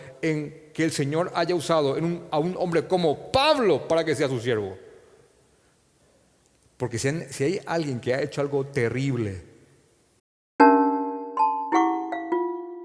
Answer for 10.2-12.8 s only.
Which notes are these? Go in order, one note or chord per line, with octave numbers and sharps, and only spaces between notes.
C#4 D4 G4 A#4 E5 A5
A5 C6
E4 G4 G#4 F#5 C#6 D6
F5
F4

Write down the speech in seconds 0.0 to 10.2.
en que el Señor haya usado a un hombre como Pablo para que sea su siervo. Porque si, si hay alguien que ha hecho algo terrible,